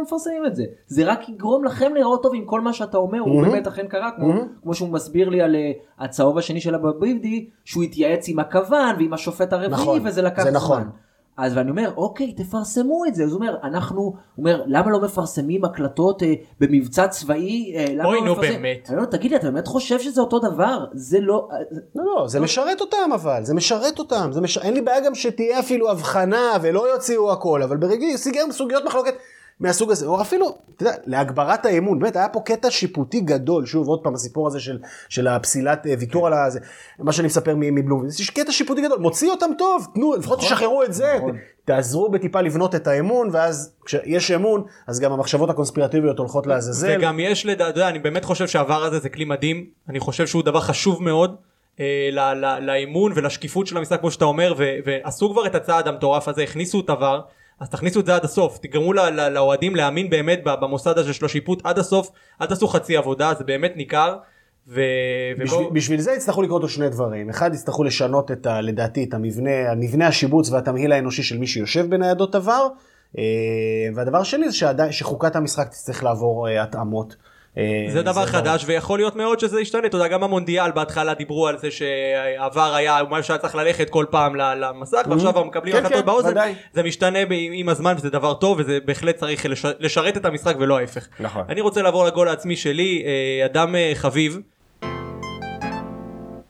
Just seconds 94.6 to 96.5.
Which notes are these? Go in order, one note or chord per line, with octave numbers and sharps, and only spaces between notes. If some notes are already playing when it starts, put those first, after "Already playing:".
E2 C3 F3 A3 C6
C6
G5
B1 A#2 F3 A3 C4 G#5
A5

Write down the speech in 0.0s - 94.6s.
מפרסמים את זה? זה רק יגרום לכם להיראות טוב עם כל מה שאתה אומר, הוא באמת אכן קרה, כמו, כמו שהוא מסביר לי על אה, הצהוב השני של אבביבדי, שהוא התייעץ עם הכוון ועם השופט הרביעי, נכון, וזה לקח זמן. נכון. אז ואני אומר, אוקיי, תפרסמו את זה. אז הוא אומר, אנחנו, הוא אומר, למה לא מפרסמים הקלטות אה, במבצע צבאי? אה, למה אוי, לא נו, מפרסמים?" באמת. אני אומר, תגיד לי, אתה באמת חושב שזה אותו דבר? זה לא... לא, לא, זה משרת אותם אבל, זה משרת אותם. זה מש... אין לי בעיה גם שתהיה אפילו הבחנה ולא יוציאו הכל, אבל ברגע סוגיות, סוגיות מחלוקת מהסוג הזה, או אפילו, אתה יודע, להגברת האמון, באמת, היה פה קטע שיפוטי גדול, שוב, עוד פעם, הסיפור הזה של, של הפסילת אה, ויתור על הזה, מה שאני מספר מ- מבלום, יש קטע שיפוטי גדול, מוציא אותם טוב, תנו, לפחות תשחררו את זה, נכון. תעזרו בטיפה לבנות את האמון, ואז כשיש אמון, אז גם המחשבות הקונספירטיביות הולכות לעזאזל. וגם יש אתה יודע, אני באמת חושב שהעבר הזה זה כלי מדהים, אני חושב שהוא דבר חשוב מאוד אה, ל- ל- לאמון ולשקיפות של המשחק כמו שאתה אומר, ו- ועשו כבר את הצעד המטורף הזה, הכניסו את עבר, אז תכניסו את זה עד הסוף, תגרמו לאוהדים להאמין באמת במוסד הזה של השיפוט עד הסוף, אל תעשו חצי עבודה, זה באמת ניכר. ו... בשביל, ובואו- בשביל זה יצטרכו לקרות לו שני דברים. אחד, יצטרכו לשנות את ה, לדעתי את המבנה, המבנה השיבוץ והתמהיל האנושי של מי שיושב בניידות עבר. אה, והדבר שני זה שעדיין, שחוקת המשחק תצטרך לעבור אה, התאמות. אה, זה דבר ברור. חדש ויכול להיות מאוד שזה ישתנה, אתה יודע גם במונדיאל בהתחלה דיברו על זה שעבר היה מה שהיה צריך ללכת כל פעם למסך ועכשיו הם מקבלים כן, החלטות כן, באוזן, ודאי. זה משתנה עם הזמן וזה דבר טוב וזה בהחלט צריך לש- לשרת את המשחק ולא ההפך. נכון. אני רוצה לעבור לגול העצמי שלי, אה, אדם אה, חביב